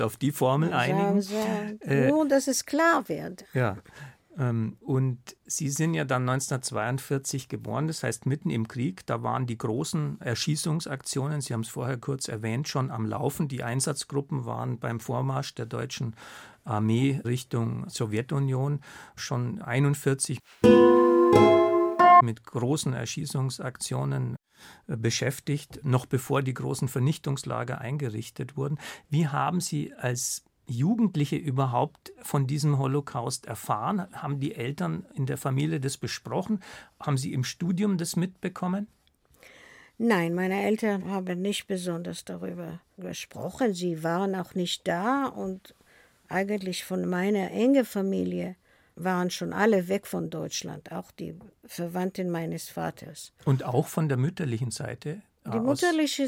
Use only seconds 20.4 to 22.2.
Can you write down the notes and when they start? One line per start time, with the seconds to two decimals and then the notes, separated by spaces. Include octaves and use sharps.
20.64 B3 F4 F#5
21.33 G#4 E5
21.99 F4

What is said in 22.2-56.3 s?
mit großen Erschießungsaktionen äh, beschäftigt, noch bevor die großen Vernichtungslager eingerichtet wurden. Wie haben Sie als Jugendliche überhaupt von diesem Holocaust erfahren? Haben die Eltern in der Familie das besprochen? Haben Sie im Studium das mitbekommen? Nein, meine Eltern haben nicht besonders darüber gesprochen. Sie waren auch nicht da und eigentlich von meiner engen Familie waren schon alle weg von Deutschland, auch die Verwandten meines Vaters. Und auch von der mütterlichen Seite? Die mütterliche